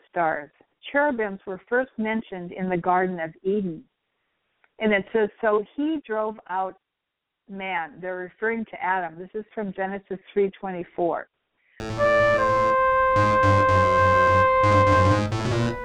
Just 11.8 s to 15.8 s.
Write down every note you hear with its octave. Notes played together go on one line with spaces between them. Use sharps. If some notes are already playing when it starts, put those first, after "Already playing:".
Already playing: A2
D5
C5
G#2
G2
F#2
G#2
G2
G2
F#2
G2
G#2
A2
B2
A#2 B4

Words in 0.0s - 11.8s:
stars. Cherubims were first mentioned in the Garden of Eden. And it says, So he drove out man. They're referring to Adam. This is from Genesis 3:24.